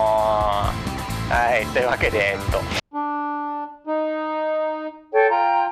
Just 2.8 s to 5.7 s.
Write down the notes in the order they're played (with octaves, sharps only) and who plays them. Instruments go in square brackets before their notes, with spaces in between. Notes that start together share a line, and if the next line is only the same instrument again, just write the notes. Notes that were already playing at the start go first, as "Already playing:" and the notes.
[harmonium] D4
D#4
[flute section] A4 C#5 G5
[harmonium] F4 [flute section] G5 A#5